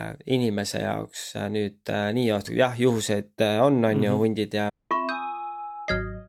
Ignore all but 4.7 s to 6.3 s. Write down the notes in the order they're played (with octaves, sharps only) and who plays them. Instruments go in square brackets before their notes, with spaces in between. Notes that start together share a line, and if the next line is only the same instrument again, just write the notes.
[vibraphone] C4 E5 [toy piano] F4 C#6
[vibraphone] G#5 E6 [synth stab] D#6 [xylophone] G6
[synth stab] G#1 F#3 D#5 [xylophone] F6 G#6 C7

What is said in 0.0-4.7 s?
inimese jaoks äh, nüüd nii ohtlikud, jah, juhused äh, on, on mm -hmm. ju, mhm. hundid ja